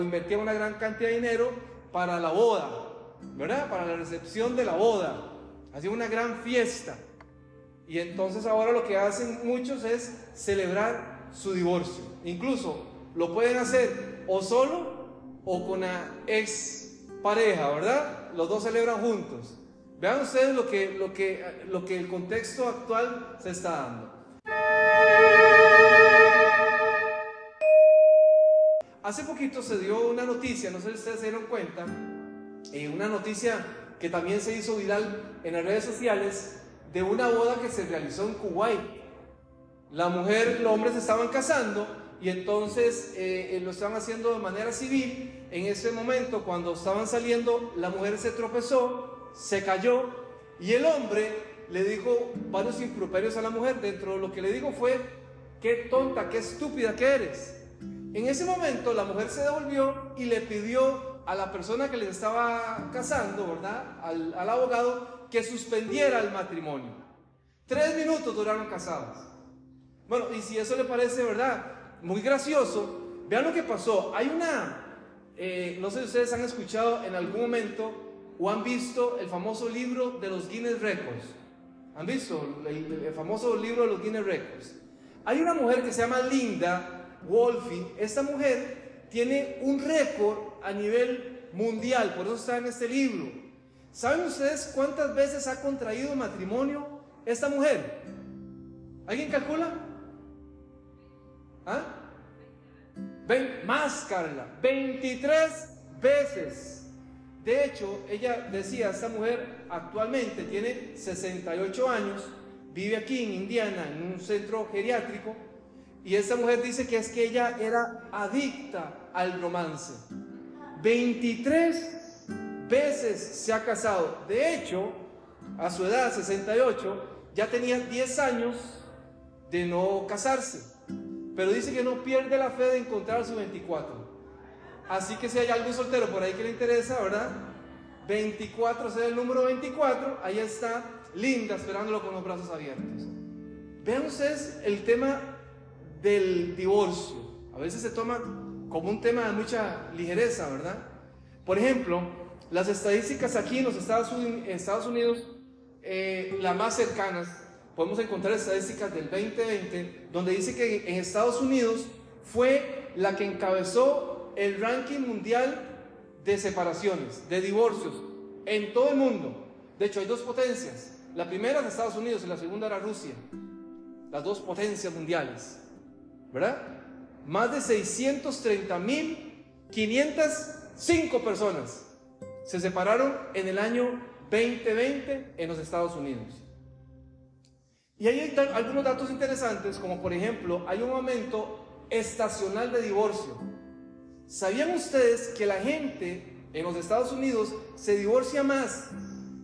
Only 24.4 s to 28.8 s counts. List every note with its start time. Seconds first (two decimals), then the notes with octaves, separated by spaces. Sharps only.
24.50 A4 D#5
27.61 D#5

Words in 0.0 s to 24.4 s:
invertía una gran cantidad de dinero para la boda, ¿verdad? Para la recepción de la boda. Hacía una gran fiesta. Y entonces ahora lo que hacen muchos es celebrar su divorcio. Incluso lo pueden hacer o solo o con una ex pareja, ¿verdad? Los dos celebran juntos. Vean ustedes lo que, lo que, lo que el contexto actual se está dando.